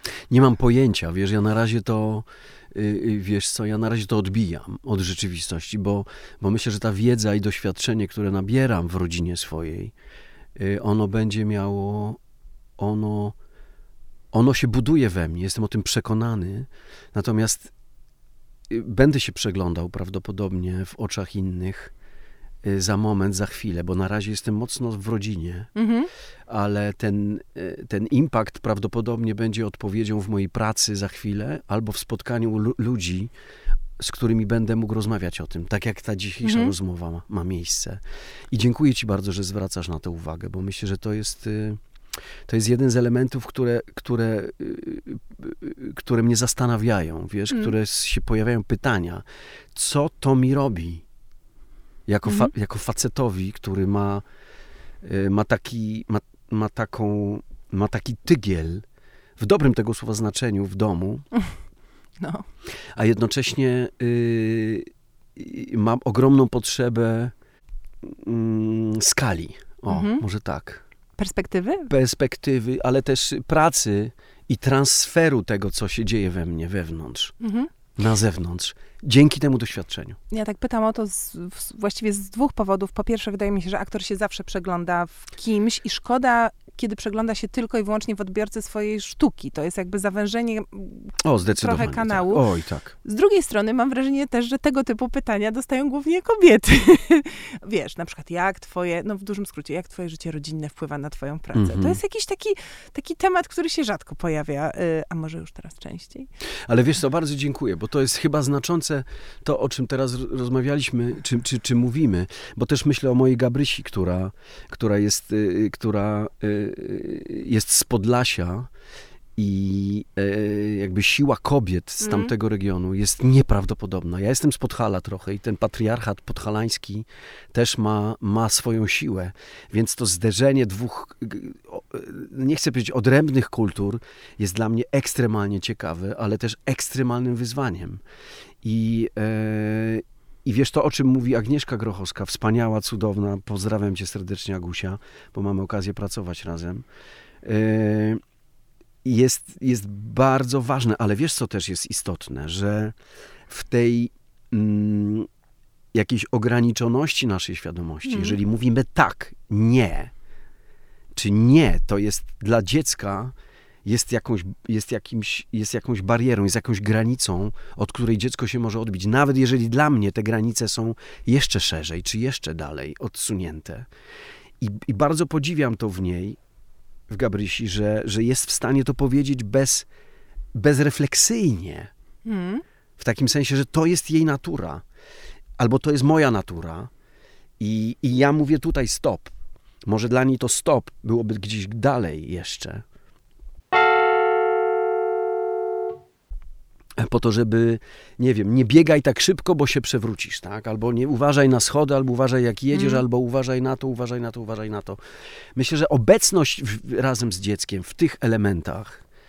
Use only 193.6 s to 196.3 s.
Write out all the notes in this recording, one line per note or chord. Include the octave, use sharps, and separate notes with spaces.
F#4 A4 F5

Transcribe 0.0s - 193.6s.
Nie mam pojęcia, wiesz, ja na razie to, y, y, wiesz co, ja na razie to odbijam od rzeczywistości, bo, bo myślę, że ta wiedza i doświadczenie, które nabieram w rodzinie swojej, y, ono będzie miało, ono, ono się buduje we mnie, jestem o tym przekonany, natomiast y, będę się przeglądał prawdopodobnie w oczach innych y, za moment, za chwilę, bo na razie jestem mocno w rodzinie, Mhm. ale ten, y, ten impact prawdopodobnie będzie odpowiedzią w mojej pracy za chwilę albo w spotkaniu lu- ludzi, z którymi będę mógł rozmawiać o tym, tak jak ta dzisiejsza Mhm. rozmowa ma, ma miejsce. I dziękuję Ci bardzo, że zwracasz na to uwagę, bo myślę, że to jest, y, to jest jeden z elementów, które, które, y, y, które mnie zastanawiają, wiesz, Mm. które się pojawiają pytania, co to mi robi jako, fa- Mhm. jako facetowi, który ma, y, ma, taki, ma, ma, taką, ma taki tygiel, w dobrym tego słowa znaczeniu, w domu, No. a jednocześnie y, y, mam ogromną potrzebę mm, skali. O, Mhm. może tak. Perspektywy? Perspektywy, ale też pracy i transferu tego, co się dzieje we mnie wewnątrz, Mhm. na zewnątrz, dzięki temu doświadczeniu. Ja tak pytam o to z, właściwie z dwóch powodów. Po pierwsze, wydaje mi się, że aktor się zawsze przegląda w kimś i szkoda, kiedy przegląda się tylko i wyłącznie w odbiorcy swojej sztuki. To jest jakby zawężenie. O, zdecydowanie. Trochę kanału. Tak. Oj, tak. Z drugiej strony mam wrażenie też, że tego typu pytania dostają głównie kobiety. Wiesz, na przykład jak twoje, no w dużym skrócie, jak twoje życie rodzinne wpływa na twoją pracę. Mhm. To jest jakiś taki, taki temat, który się rzadko pojawia, y, a może już teraz częściej. Ale wiesz co, bardzo dziękuję, bo to jest chyba znaczące to, o czym teraz ro- rozmawialiśmy, czy, czy, czy mówimy, bo też myślę o mojej Gabrysi, która, która, jest, y, która y, jest z Podlasia i y, jakby siła kobiet z Mhm. tamtego regionu jest nieprawdopodobna. Ja jestem z Podhala trochę i ten patriarchat podhalański też ma, ma swoją siłę, więc to zderzenie dwóch, y, nie chcę powiedzieć odrębnych kultur, jest dla mnie ekstremalnie ciekawe, ale też ekstremalnym wyzwaniem. I, e, I wiesz to, o czym mówi Agnieszka Grochowska, wspaniała, cudowna, pozdrawiam cię serdecznie, Agusia, bo mamy okazję pracować razem. E, jest, jest bardzo ważne, ale wiesz, co też jest istotne, że w tej mm, jakiejś ograniczoności naszej świadomości, Mhm. jeżeli mówimy tak, nie, czy nie, to jest dla dziecka jest jakąś, jest, jakimś, jest jakąś barierą, jest jakąś granicą, od której dziecko się może odbić. Nawet jeżeli dla mnie te granice są jeszcze szerzej, czy jeszcze dalej odsunięte. I, i bardzo podziwiam to w niej, w Gabrysi, że, że jest w stanie to powiedzieć bez, bezrefleksyjnie. Mhm. W takim sensie, że to jest jej natura, albo to jest moja natura. I, I ja mówię tutaj stop. Może dla niej to stop byłoby gdzieś dalej jeszcze.